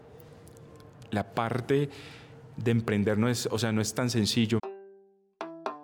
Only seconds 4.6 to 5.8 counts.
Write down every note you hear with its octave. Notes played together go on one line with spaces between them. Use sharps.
G3
E3
D3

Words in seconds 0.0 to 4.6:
la parte de emprender no es, o sea, no es tan sencillo.